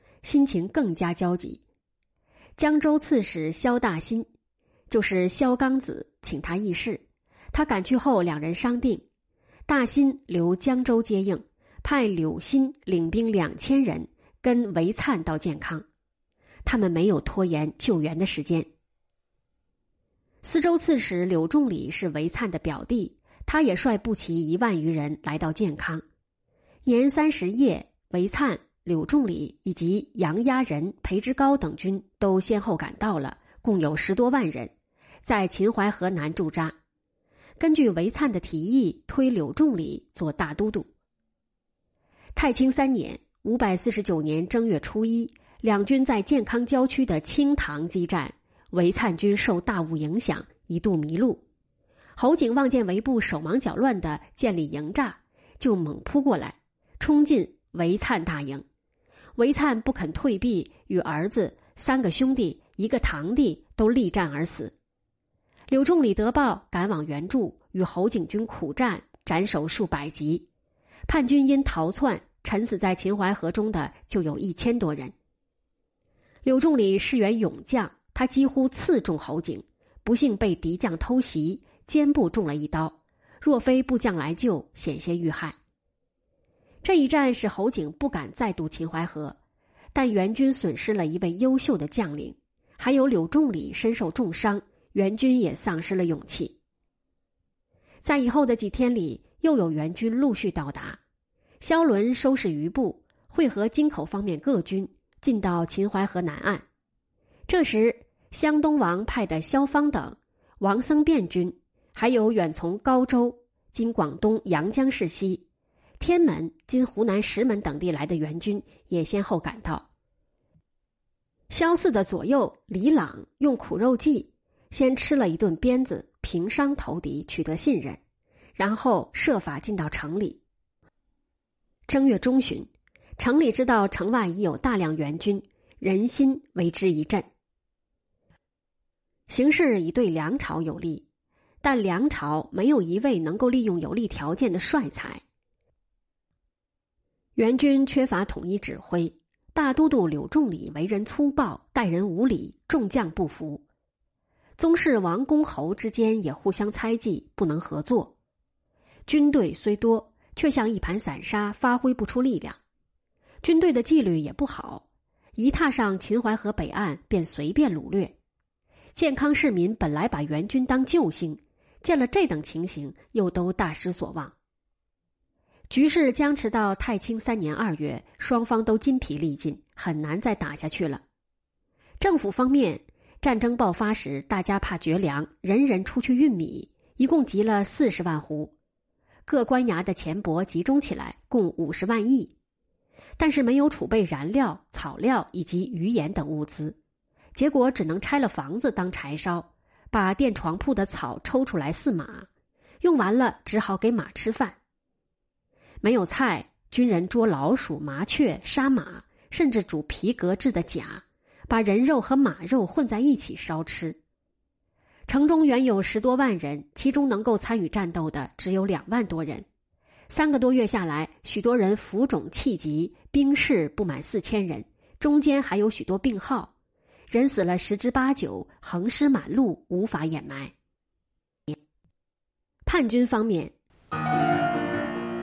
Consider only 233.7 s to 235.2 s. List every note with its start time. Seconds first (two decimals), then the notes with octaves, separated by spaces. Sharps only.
233.92 D#2 D#6
234.06 F#5
234.12 D3 F3
234.20 F5
234.32 A#1 F5
234.53 G#2 F3 A#3 D4
234.73 A#1
234.94 A#2 F3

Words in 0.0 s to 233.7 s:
心情更加焦急。江州刺史萧大新，就是萧刚子，请他议事。他赶去后，两人商定：大新留江州接应，派柳新领兵两千人跟韦灿到建康。他们没有拖延救援的时间。司州刺史柳仲礼是韦灿的表弟，他也率步骑一万余人来到建康。年三十夜，韦灿、柳仲礼以及杨押人裴之高等军都先后赶到了，共有十多万人，在秦淮河南驻扎。根据韦灿的提议，推柳仲礼做大都督。太清三年（五百四十九年正月初一），两军在建康郊区的清塘激战。韦灿军受大雾影响，一度迷路。侯景望见韦部手忙脚乱的建立营栅，就猛扑过来，冲进韦灿大营。韦灿不肯退避，与儿子、三个兄弟、一个堂弟都力战而死。柳仲礼得报，赶往援助，与侯景军苦战，斩首数百级。叛军因逃窜，沉死在秦淮河中的就有一千多人。柳仲礼是员勇将。他几乎刺中侯景，不幸被敌将偷袭，肩部中了一刀。若非部将来救，险些遇害。这一战使侯景不敢再渡秦淮河，但援军损失了一位优秀的将领，还有柳仲礼身受重伤，援军也丧失了勇气。在以后的几天里，又有援军陆续到达。萧伦收拾余部，会合京口方面各军，进到秦淮河南岸。这时。湘东王派的萧方等、王僧辩军，还有远从高州（今广东阳江市西）、天门（今湖南石门）等地来的援军，也先后赶到。萧四的左右李朗用苦肉计，先吃了一顿鞭子，平伤投敌，取得信任，然后设法进到城里。正月中旬，城里知道城外已有大量援军，人心为之一振。形势已对梁朝有利，但梁朝没有一位能够利用有利条件的帅才。援军缺乏统一指挥，大都督柳仲礼为人粗暴，待人无礼，众将不服。宗室王公侯之间也互相猜忌，不能合作。军队虽多，却像一盘散沙，发挥不出力量。军队的纪律也不好，一踏上秦淮河北岸，便随便掳掠。健康市民本来把援军当救星，见了这等情形，又都大失所望。局势僵持到太清三年二月，双方都筋疲力尽，很难再打下去了。政府方面，战争爆发时，大家怕绝粮，人人出去运米，一共集了四十万斛。各官衙的钱帛集中起来，共五十万亿，但是没有储备燃料、草料以及鱼盐等物资。结果只能拆了房子当柴烧，把垫床铺的草抽出来饲马，用完了只好给马吃饭。没有菜，军人捉老鼠、麻雀、杀马，甚至煮皮革制的甲，把人肉和马肉混在一起烧吃。城中原有十多万人，其中能够参与战斗的只有两万多人。三个多月下来，许多人浮肿气急，兵士不满四千人，中间还有许多病号。人死了十之八九，横尸满路，无法掩埋。叛军方面，